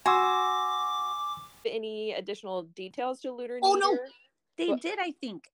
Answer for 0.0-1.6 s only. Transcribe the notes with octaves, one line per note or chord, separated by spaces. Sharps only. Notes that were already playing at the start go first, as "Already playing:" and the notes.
F#4 G#5 C6 D6 E6